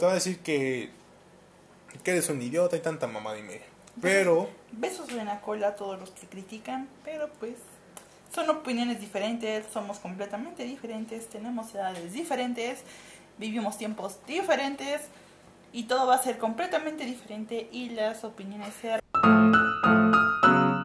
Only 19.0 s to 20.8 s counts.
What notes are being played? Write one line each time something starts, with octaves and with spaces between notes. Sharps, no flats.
E6
A2 F3 A3 D#6 F6
E6 F#6
A2 F3 A3 D#6 F6
D#6 F6
C#3 F#3 B3 E6 F#6